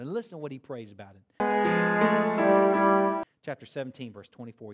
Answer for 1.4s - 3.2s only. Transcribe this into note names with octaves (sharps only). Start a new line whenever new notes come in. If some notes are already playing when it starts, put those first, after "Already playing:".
Already playing: G#3 B3
F3
A3
G3 E4
G3 E4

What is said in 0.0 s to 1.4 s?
And listen to what He prays about it.